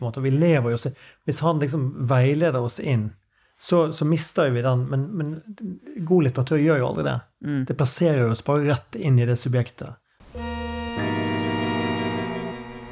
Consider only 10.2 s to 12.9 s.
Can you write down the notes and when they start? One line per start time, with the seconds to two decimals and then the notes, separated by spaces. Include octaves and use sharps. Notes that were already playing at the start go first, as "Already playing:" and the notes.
10.35 D#2 A#3 A#4 B4
10.96 G#2 B2 F3 D#4 G4 E5 A6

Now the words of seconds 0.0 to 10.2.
på en måte, Vi lever jo Hvis han liksom veileder oss inn, så, så mister vi den. Men, men god litteratur gjør jo aldri det. Mm. Det plasserer oss bare rett inn i det subjektet,